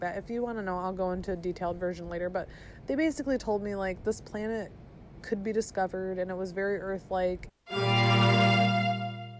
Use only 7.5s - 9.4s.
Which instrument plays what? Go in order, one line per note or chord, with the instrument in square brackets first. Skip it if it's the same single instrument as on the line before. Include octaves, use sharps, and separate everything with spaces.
[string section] A#2 G3 F5